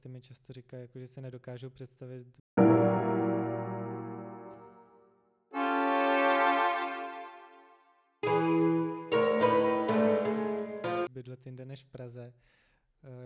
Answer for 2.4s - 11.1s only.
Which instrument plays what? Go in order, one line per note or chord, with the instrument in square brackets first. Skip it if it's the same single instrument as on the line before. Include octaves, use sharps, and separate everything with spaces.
[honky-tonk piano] A#2 F#3 G3 E4 F#4 A#4
[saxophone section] C#4 [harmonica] F4 G4 A4
[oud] E3 G#4
D2 A#4 C#5
A2 D#4 B4
G#2 D3 A3
G#3
F3